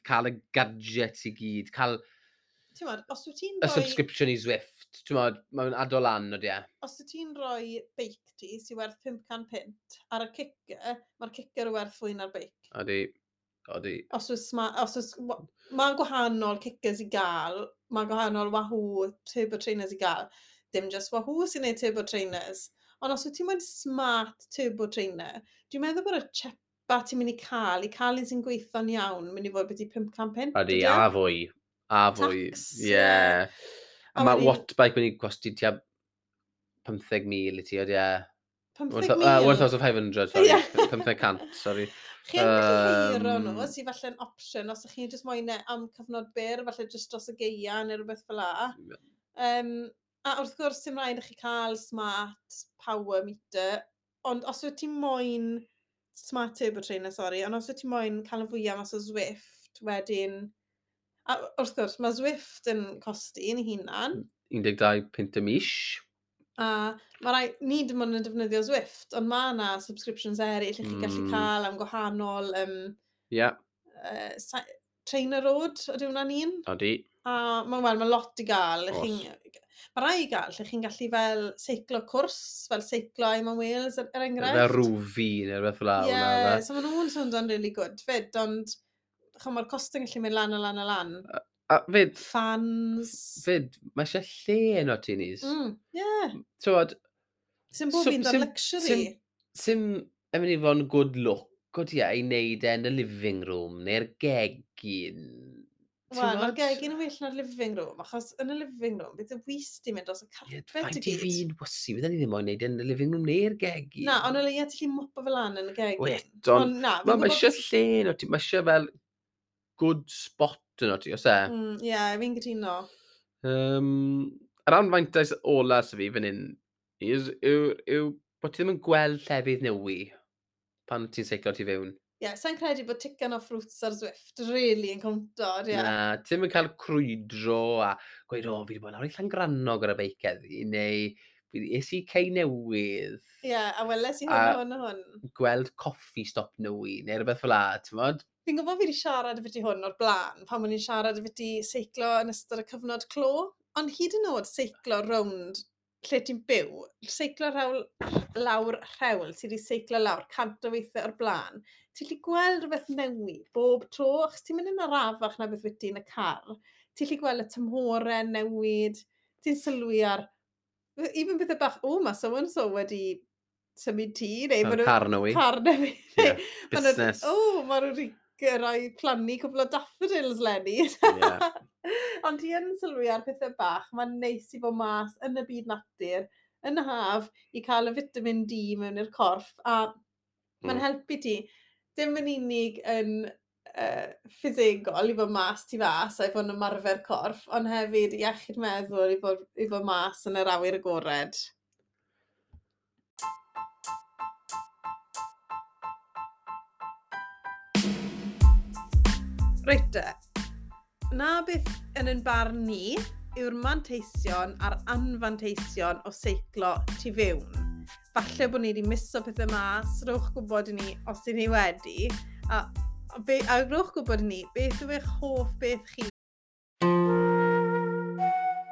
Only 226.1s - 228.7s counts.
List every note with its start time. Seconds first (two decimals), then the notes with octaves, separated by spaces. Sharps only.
226.82 F3
227.05 A#4
228.19 F#5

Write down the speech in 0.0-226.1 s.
cael y gadget i gyd, cael mod, os wyt ti'n rhoi... Y subscription i Zwift, ti'n modd, mae'n adol an, o dia. E? Os wyt ti'n rhoi beic ti sy'n werth 500 pint ar y kicker, mae'r kicker werth fwy na'r beic. Odi. Odi. Os oes, ma, os oes, mae'n gwahanol kickers i gael, mae'n gwahanol wahoo, turbo trainers i gael. Dim just wahoo sy'n neud turbo trainers. Ond os wyt ti'n mynd smart turbo trainer, dwi'n meddwl bod y chepa ti'n mynd i cael, i cael un sy'n gweithio'n iawn, mynd i fod beth i 500 Odi, e? a fwy. A fwy. Ie. Yeah. A mae watt bike mynd i gwosti tua 15,000 i ti, oedd e. 15,000? 1,500, sorry. Yeah. 15,000, sorry. Chi'n um, cywiro nhw, sy'n falle'n opsiwn, os ydych chi'n just moyn e am cyfnod byr, falle just dros y geia neu rhywbeth fel la. Um, a wrth gwrs, sy'n rhaid i chi cael smart power meter, ond os wyt ti moyn smart turbo trainer, sorry, ond os wyt ti moyn cael yn fwyaf mas o Zwift, wedyn... A wrth gwrs, mae Zwift yn costi yn ei hunan. 12 pint y mish. A mae rai, ni dim ond yn defnyddio Zwift, ond mae yna subscriptions eraill i chi mm. gallu hmm. cael am gwahanol... Um, yeah. Uh, Trainer Road, ydy hwnna'n un? Odi. A mae'n well, mae lot i gael. Mae rai i gael, lle chi'n gallu fel seiclo cwrs, fel seiclo i mewn Wales, er, er enghraifft. Fel rwfi neu rhywbeth fel awr. Ie, so maen nhw'n swnio'n really good fyd, ond chymor costau'n gallu mynd lan a lan a lan. A fyd... Fans. Fyd, mae eisiau lle yn o tinis. Mm, yeah. Tywod... Sy'n bob un o'r luxury. Sy'n yn mynd i fod yn good look, o ti i wneud e yn y living room, neu'r gegin. Wel, mae'r gegin yn well na'r living room, achos yn y living room, bydd y wyst i'n mynd dros y carpet yeah, i gyd. Faint i fi'n wysi, bydd ni ddim o'n neud e yn y living room neu'r gegin. Na, ond o leia ti'n lli mwypo fel an yn y gegin. Wet, ond on, na, mae ma eisiau lle, no, ti, mae eisiau fel good spot dyn nhw ti, os e? Mm, Ie, yeah, fi'n gytuno. Um, yr anfaintau ola sy'n fi fan hyn yw bod ti ddim yn gweld llefydd newi pan ti'n seiclo ti fewn. Ie, yeah, sa'n credu bod tickan o ffrwts ar Zwift really yn cwmtor, ie. Yeah. Na, ti'n mynd cael crwydro a gweud, o, fi wedi bod lawr i llan grannog ar y beicedd i, neu es i cei newydd. Ie, yeah, a weles i hwn hwn hwn. Gweld coffi stop newi, neu rhywbeth fel la, ti'n modd? Fi'n gwybod fi wedi siarad y fyddi hwn o'r blaen, pan o'n i'n siarad y fyddi seiclo yn ystod y cyfnod clo. Ond hyd yn oed seiclo rownd lle ti'n byw, seiclo rawl, lawr rhewl, sydd wedi seiclo lawr cant o weithiau o'r blaen, ti'n lli gweld rhywbeth newydd bob tro, achos ti'n mynd yn arafach na beth wyt yn y car. Ti'n lli gweld y tymhorau newid, ti'n sylwi ar even bethau bach, o, mae someone so wedi symud tŷ, neu maen nhw... Carno i. Carno fi. Yeah, business. O, mae nhw wedi gyrraedd plannu cwbl o daffodils lenni. yeah. Ond ti yn sylwi ar pethau bach, mae'n neis i fod mas yn y byd natur, yn y haf, i cael y vitamin D mewn i'r corff, a mae'n mm. helpu ti. Dim yn unig yn uh, ffisegol i fod mas tu fas a i fod yn ymarfer corff, ond hefyd iechyd meddwl i fod, i fod mas yn yr awyr agored. Reit. E, na beth yn yn barn ni yw'r manteision a'r anfanteision o seiclo tu fewn. Falle bod ni wedi miso pethau mas, rowch gwybod i ni os ydyn ni wedi, a Be, a rwch gwybod ni, beth yw eich hoff beth chi